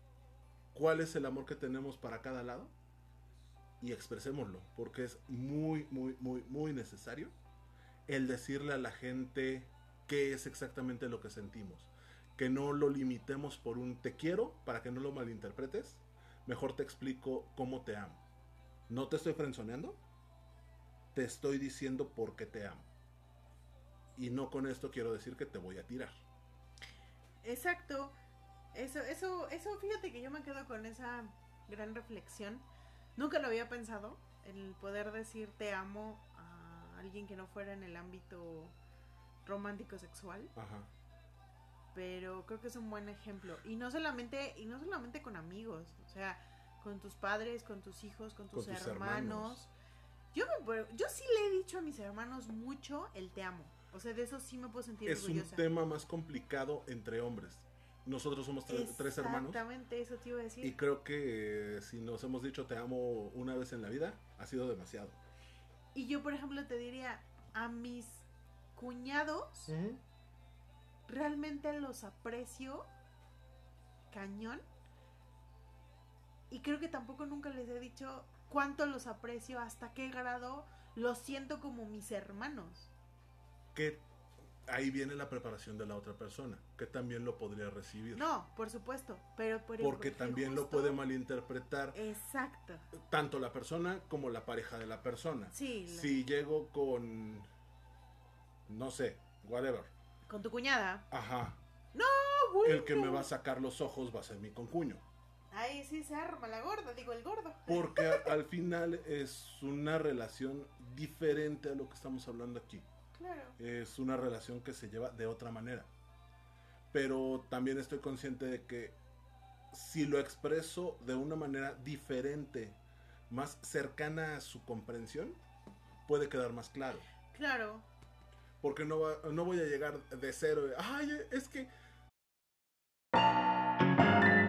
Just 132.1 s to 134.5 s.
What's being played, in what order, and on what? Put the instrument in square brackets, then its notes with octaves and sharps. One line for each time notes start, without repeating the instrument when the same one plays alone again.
[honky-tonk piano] B1 A5 F7
[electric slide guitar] C#3 F#3
[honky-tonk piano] G#1 F5 [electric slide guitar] G2 F#3 G#3
[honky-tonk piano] A6 B6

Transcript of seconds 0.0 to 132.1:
cuál es el amor que tenemos para cada lado y expresémoslo, porque es muy, muy, muy, muy necesario el decirle a la gente qué es exactamente lo que sentimos. Que no lo limitemos por un te quiero para que no lo malinterpretes. Mejor te explico cómo te amo. No te estoy frenzoneando, te estoy diciendo por qué te amo. Y no con esto quiero decir que te voy a tirar. Exacto. Eso, eso, eso, fíjate que yo me quedo con esa gran reflexión. Nunca lo había pensado, el poder decir te amo a alguien que no fuera en el ámbito romántico sexual, Ajá. Pero creo que es un buen ejemplo. Y no solamente, y no solamente con amigos, o sea, con tus padres, con tus hijos, con tus, Con tus hermanos. Yo me puedo- yo sí le he dicho a mis hermanos mucho el te amo. O sea, de eso sí me puedo sentir Es un orgullosa. tema más complicado entre hombres. Nosotros somos tre- tres hermanos. Exactamente, eso te iba a decir. Y creo que eh, si nos hemos dicho te amo una vez en la vida, ha sido demasiado. Y yo, por ejemplo, te diría, a mis cuñados, realmente los aprecio cañón. Y creo que tampoco nunca les he dicho cuánto los aprecio, hasta qué grado los siento como mis hermanos. Que ahí viene la preparación de la otra persona, que también lo podría recibir. No, por supuesto, pero por porque también lo puede malinterpretar Exacto. tanto la persona como la pareja de la persona. Sí, la- Si llego con, no sé, whatever, con tu cuñada. ajá, ¡Ah, bueno! el que me va a sacar los ojos va a ser mi concuño. Ahí sí se arma la gorda, digo el gordo. Porque al final es una relación diferente a lo que estamos hablando aquí. Claro. Es una relación que se lleva de otra manera. Pero también estoy consciente de que si lo expreso de una manera diferente, más cercana a su comprensión, puede quedar más claro. Claro. Porque no, va- no voy a llegar de cero. Ay, es que